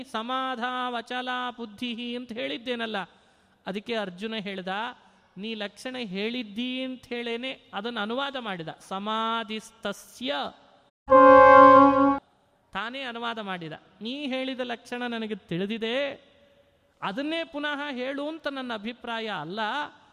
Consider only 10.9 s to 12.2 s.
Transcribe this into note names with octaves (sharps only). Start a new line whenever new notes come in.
C#4 C5